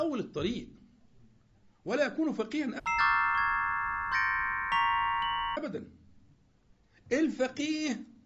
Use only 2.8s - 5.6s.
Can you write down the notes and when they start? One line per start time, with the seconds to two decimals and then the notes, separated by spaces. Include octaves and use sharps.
2.86 A#5 E6 C7 E7
2.99 C#6 D6 E6 F6 G6 A6
3.35 C#6 G#6
4.12 C6 G6 A6 A#6 C#7 D7
4.72 A#5 C#6 B6 F7
5.22 F#7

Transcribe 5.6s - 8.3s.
ابدا. الفقيه